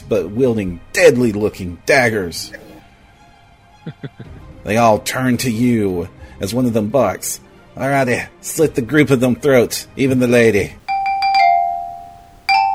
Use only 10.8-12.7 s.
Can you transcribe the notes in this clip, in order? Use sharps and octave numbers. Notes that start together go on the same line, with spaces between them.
G5
G5
G5
G5
F5
G5
A5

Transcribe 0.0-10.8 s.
but wielding deadly looking daggers. they all turn to you as one of them barks. Alrighty, slit the group of them throats, even the lady.